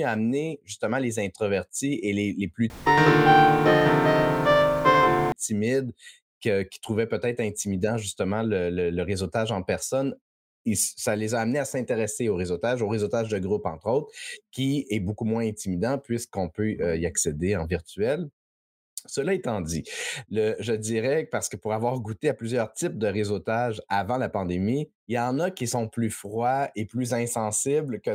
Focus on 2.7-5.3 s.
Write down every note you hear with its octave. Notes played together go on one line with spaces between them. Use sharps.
D3 A#5
D#3
A#2 D3
G5
D3 F3 D#5
C3 D#3
D#5
D5
D3 C5
C3
A#2 D3